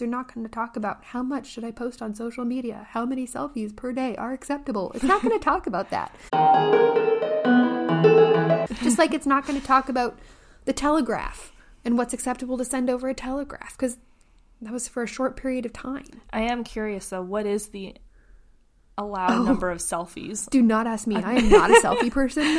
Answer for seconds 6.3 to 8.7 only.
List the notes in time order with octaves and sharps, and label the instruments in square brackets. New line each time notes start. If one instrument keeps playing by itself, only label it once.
[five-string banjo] D#3
G#4
A#4
A4
D#5
B3
E4
E3
A4
G#4
E3
E5